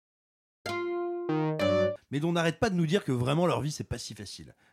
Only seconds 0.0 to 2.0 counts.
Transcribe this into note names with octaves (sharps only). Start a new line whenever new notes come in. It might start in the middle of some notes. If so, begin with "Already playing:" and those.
F4 F5
D#3
G2 F#3 D5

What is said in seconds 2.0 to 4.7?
mais dont on n'arrête pas de nous dire que vraiment leur vie c'est pas si facile.